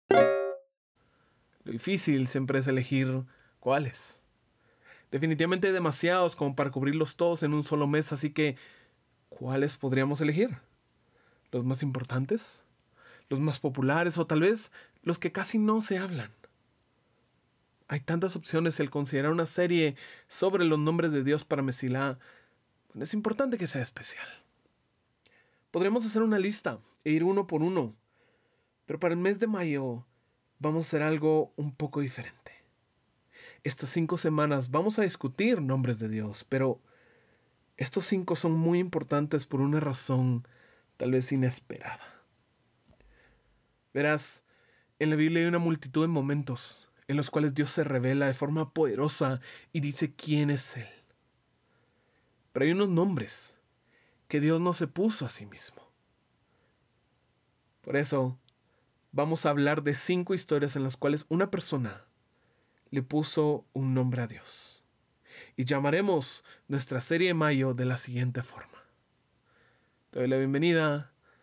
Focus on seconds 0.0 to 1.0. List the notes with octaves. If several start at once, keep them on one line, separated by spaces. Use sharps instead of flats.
G4 C#5 D#5 F5